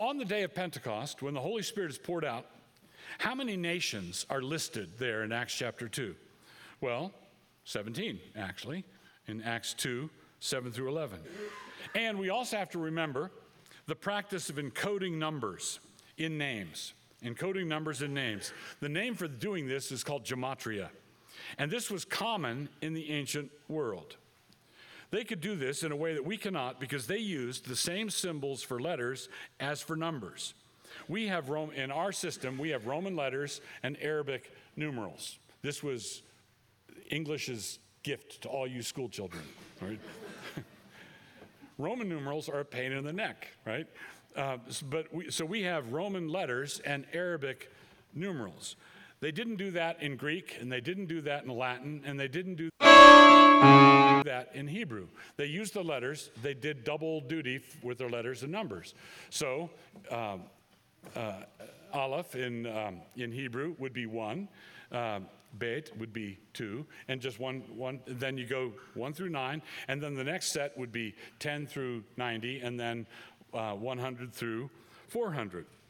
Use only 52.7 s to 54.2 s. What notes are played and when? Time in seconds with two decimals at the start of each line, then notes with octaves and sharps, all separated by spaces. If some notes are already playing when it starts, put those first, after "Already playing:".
52.81 D4 E4 C#5
53.60 C#3